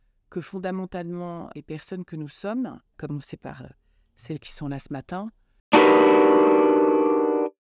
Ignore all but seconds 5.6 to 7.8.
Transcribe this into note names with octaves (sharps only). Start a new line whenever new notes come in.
D4 D#4 F#4 G4 A#4 B4